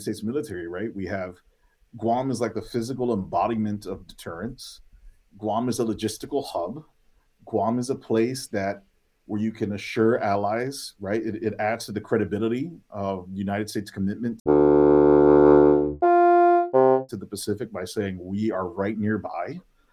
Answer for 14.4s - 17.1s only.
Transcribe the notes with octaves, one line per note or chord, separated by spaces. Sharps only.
D2
F4
C3